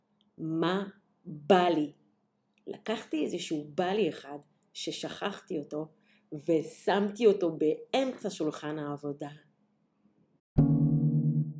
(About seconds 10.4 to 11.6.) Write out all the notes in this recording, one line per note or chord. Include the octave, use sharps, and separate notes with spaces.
D3 D#3 A#3 C#4